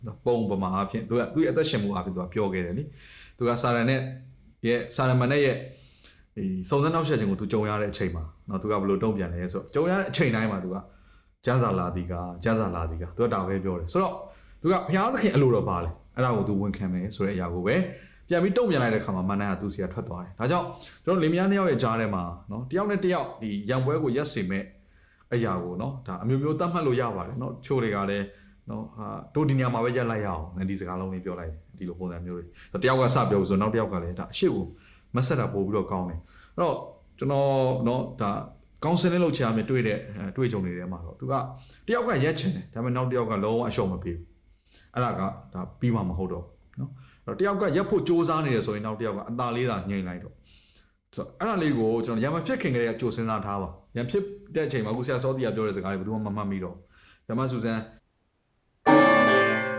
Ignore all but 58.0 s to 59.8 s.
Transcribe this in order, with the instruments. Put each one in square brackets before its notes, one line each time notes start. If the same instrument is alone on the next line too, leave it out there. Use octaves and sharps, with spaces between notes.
[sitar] E2 C#4 [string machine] A2 A3 [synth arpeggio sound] D3 C4 D#4 [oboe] D5
[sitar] C3